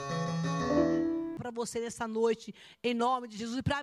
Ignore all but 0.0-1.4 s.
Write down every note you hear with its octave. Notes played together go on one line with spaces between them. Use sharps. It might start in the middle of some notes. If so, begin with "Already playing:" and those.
Already playing: C#3
E3
E3
C#3
E2
D4
E4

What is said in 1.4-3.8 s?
para você nessa noite, em nome de Jesus e para